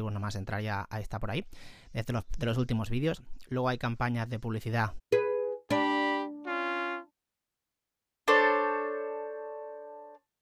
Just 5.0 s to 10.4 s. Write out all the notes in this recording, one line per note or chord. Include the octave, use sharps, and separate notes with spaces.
G#4 B4
D4 G4 B5
C#4 F4
D4 A4 C5 C#5